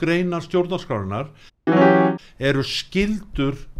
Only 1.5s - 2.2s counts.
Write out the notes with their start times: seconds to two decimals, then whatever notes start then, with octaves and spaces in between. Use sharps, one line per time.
1.67 E3
1.72 F#3
1.77 C#4
1.81 G4